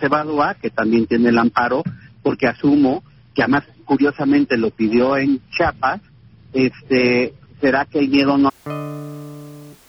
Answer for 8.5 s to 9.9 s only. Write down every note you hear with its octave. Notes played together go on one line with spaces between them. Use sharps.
D3 D#5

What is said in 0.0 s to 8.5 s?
Cebadua que también tiene el amparo porque asumo que además curiosamente lo pidió en Chiapas este será que el miedo no